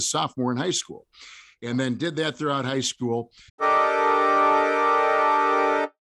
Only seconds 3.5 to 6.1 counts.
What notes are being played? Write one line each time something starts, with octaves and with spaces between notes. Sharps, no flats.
D4 G4 A4 A#4 D#5 D6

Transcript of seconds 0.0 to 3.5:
sophomore in high school, and then did that throughout high school.